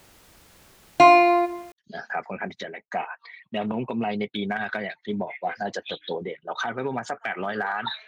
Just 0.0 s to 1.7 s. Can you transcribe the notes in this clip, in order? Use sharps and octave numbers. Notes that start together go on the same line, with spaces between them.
F4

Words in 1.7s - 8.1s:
นะครับค่อนข้างที่จะ laggard แนวโน้มกำไรในปีหน้าก็อย่างที่บอกว่าน่าจะเติบโตเด่นเราคาดไว้ประมาณสักแปดร้อยล้าน